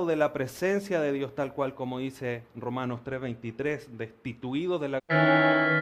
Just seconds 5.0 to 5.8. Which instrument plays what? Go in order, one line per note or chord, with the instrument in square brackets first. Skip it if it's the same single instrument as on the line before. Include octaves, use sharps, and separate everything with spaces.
[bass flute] D#3 [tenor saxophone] E3 [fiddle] C#4 [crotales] F6 A6 B6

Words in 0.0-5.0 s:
de la presencia de Dios, tal cual como dice Romanos 3, 23, destituido de la